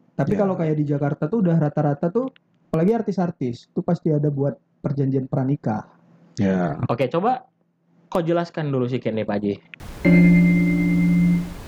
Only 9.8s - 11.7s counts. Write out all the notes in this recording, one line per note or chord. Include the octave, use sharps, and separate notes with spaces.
F3 C#4 D4 C7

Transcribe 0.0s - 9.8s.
Tapi Ya. kalau kayak di Jakarta tuh udah rata-rata tuh, apalagi artis-artis, tuh pasti ada buat perjanjian pranikah. Ya. Oke, coba kau jelaskan dulu sedikit nih Pak Haji.